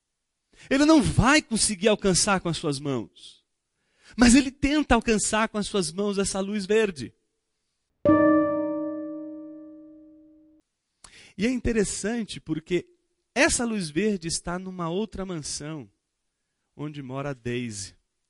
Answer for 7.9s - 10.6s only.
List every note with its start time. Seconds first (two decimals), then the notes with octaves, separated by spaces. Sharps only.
8.06 D#4 D5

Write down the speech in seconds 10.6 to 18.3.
E é interessante porque essa luz verde está numa outra mansão onde mora Daisy,